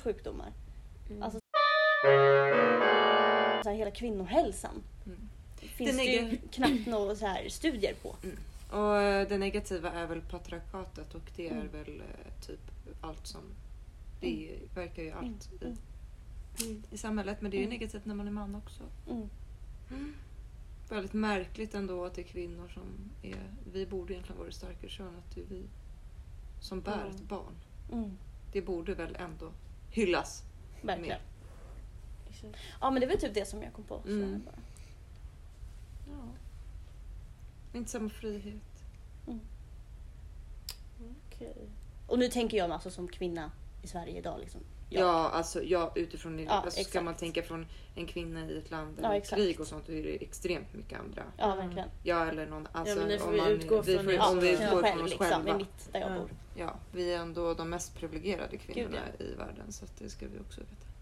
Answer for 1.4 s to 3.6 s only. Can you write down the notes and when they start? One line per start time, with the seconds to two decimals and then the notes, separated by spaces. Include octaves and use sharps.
1.54 D5 D#5
2.04 C#3
2.50 A#2 B3 D#4
2.80 A2 G#3 A#3 F#4 D5